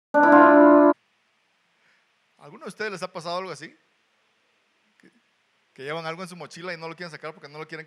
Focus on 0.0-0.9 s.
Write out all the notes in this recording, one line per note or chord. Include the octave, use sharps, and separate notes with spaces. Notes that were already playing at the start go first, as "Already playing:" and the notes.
D4
E4
F4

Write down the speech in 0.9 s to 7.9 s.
¿Alguno de ustedes les ha pasado algo así? Que, que, llevan algo en su mochila y no lo quieren sacar porque no lo quieren